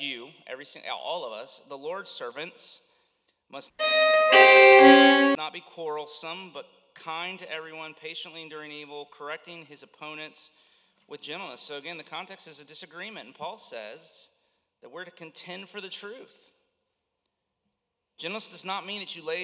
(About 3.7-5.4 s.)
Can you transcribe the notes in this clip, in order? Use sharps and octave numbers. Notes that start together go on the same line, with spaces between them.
D#5
G4 C5
C#4